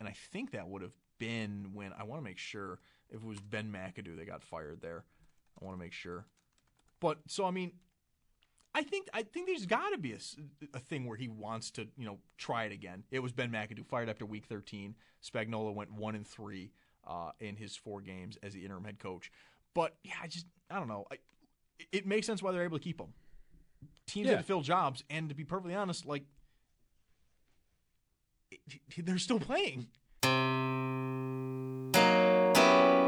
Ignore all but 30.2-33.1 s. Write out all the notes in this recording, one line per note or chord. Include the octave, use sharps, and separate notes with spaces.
C3
F#3 A#3 D#4
F#3 B3 C#4 E4 G4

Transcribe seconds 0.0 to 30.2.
And I think that would have been when I want to make sure if it was Ben McAdoo that got fired there. I want to make sure. But so I mean, I think I think there's got to be a thing where he wants to you know try it again. It was Ben McAdoo fired after Week 13. Spagnuolo went one and three uh, in his four games as the interim head coach. But yeah, I just I don't know. I, it makes sense why they're able to keep him. Teams Yeah. had to fill jobs, and to be perfectly honest, like it- they're still playing.